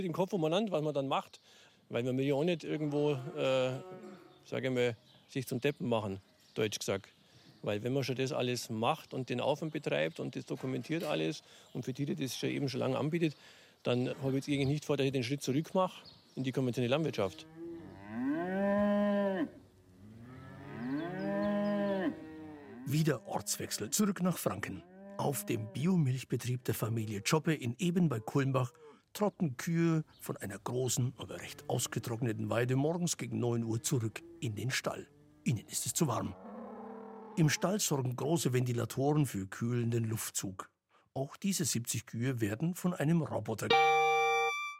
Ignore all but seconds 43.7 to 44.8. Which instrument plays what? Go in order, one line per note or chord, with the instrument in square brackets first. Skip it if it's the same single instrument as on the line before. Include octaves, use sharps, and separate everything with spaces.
[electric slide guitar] A#4 G5 [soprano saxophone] D6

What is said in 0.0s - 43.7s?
im Kopf umeinander, was man dann macht, weil man will ja auch nicht irgendwo, äh, sage ich mal, sich zum Deppen machen, deutsch gesagt. Weil wenn man schon das alles macht und den Aufwand betreibt und das dokumentiert alles und für die, die das schon eben schon lange anbietet, dann habe ich jetzt eigentlich nicht vor, dass ich den Schritt zurück mache in die konventionelle Landwirtschaft. Wieder Ortswechsel, zurück nach Franken. Auf dem Biomilchbetrieb der Familie Choppe in Eben bei Kulmbach trotten Kühe von einer großen, aber recht ausgetrockneten Weide morgens gegen 9 Uhr zurück in den Stall. Ihnen ist es zu warm. Im Stall sorgen große Ventilatoren für kühlenden Luftzug. Auch diese 70 Kühe werden von einem Roboter